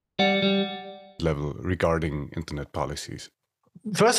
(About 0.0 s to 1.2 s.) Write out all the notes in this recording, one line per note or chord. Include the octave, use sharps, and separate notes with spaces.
G3 D5 F#5
G3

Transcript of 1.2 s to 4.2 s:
level regarding internet policies? First